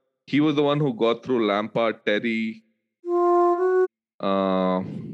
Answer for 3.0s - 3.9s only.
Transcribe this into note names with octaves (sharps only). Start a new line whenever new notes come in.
F4
F#4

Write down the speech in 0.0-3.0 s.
He was the one who got through Lampard, Terry.